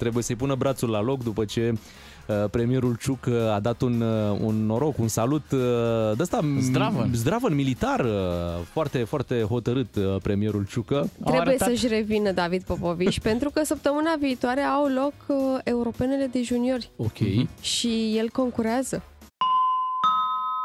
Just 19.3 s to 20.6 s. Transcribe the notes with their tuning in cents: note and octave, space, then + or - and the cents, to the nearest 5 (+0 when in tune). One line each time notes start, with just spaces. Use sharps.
C6 -40
D#6 +40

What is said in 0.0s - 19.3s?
trebuie să-i pună brațul la loc după ce uh, premierul Ciuc uh, a dat un, uh, un noroc, un salut uh, de ăsta Zdravăn. zdravăn militar, uh, foarte, foarte hotărât uh, premierul Ciucă. Trebuie arătat- să-și revină David Popovici pentru că săptămâna viitoare au loc uh, europenele de juniori Ok. și el concurează.